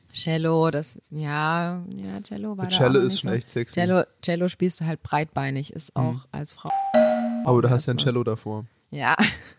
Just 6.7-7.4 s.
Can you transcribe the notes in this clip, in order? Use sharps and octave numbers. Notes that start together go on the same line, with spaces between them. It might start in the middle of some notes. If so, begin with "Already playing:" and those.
Already playing: G5
A#3 D#5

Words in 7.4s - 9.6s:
aber du hast ja ein Cello davor. Ja,